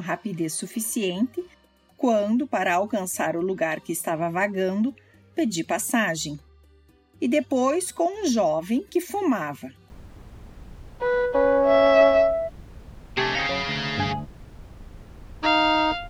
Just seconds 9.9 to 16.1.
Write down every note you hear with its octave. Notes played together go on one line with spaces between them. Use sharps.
B4
C#4 B4
E5
C3 A3 D4 G4 G#4 A5 C#6
C4 C#4 D#4 G#4 F5
F#2 C#4 B5
D2 A#5
G2 G#5 D#6
D#4 F5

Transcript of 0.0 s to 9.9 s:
rapidez suficiente quando, para alcançar o lugar que estava vagando, pedi passagem. E depois com um jovem que fumava,